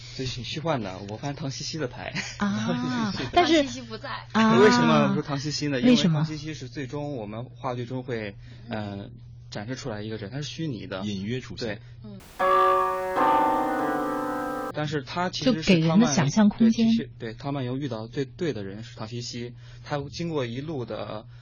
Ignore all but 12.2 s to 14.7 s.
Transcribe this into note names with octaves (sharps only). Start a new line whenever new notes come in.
F#3 F#4 C#5 D6
D#3 B3 C4 D4
D3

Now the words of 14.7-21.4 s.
但是他其实是给人的想象空间。对其实对汤曼游遇到最对的人是唐西西，他经过一路的